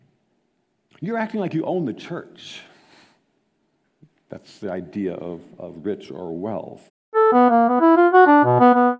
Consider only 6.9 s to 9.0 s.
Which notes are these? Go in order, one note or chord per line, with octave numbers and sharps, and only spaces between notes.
A4
B3
A#3
B3
E4
F4
F#4
D4
B2
B3
B3